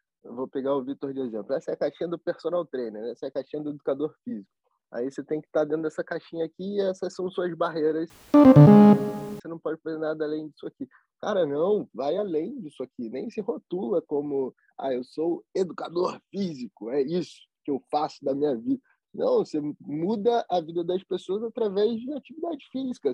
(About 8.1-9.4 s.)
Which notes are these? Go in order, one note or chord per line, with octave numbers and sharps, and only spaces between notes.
D4
C4
D3
G#3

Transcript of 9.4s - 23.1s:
você não pode fazer nada além disso aqui. Cara, não, vai além disso aqui. Nem se rotula como, ah, eu sou educador físico, é isso que eu faço da minha vida. Não, você muda a vida das pessoas através de atividade física.